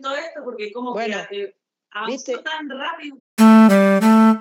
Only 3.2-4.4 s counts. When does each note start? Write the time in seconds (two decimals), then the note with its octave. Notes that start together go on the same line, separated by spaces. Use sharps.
3.39 A3
3.70 G3
4.01 A3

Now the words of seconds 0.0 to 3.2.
todo esto, porque como Bueno, que eh, avanzó ¿viste? tan rápido